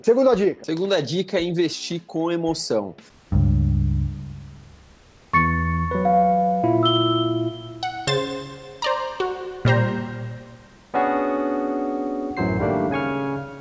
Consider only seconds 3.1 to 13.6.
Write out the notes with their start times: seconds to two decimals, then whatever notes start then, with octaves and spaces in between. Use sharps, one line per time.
3.32 C#2 G2
5.33 E2 E3 C#6 A6 C#7
5.91 F#3 B4
6.05 F5
6.63 A#2 E4 F4
6.83 E6 G7
7.83 F#5
8.07 C#3 C5 A6
8.82 C5 D5 A#5
9.20 F#4
9.65 A#2 G3 C5 A#5
10.94 B3 C#4 D4 F#4 G#4
12.37 A1 F#2 E3 F#3 C5 C7
12.59 D#3 G3 A3 A#3 D4
12.91 C#3 G#5 C#6 F6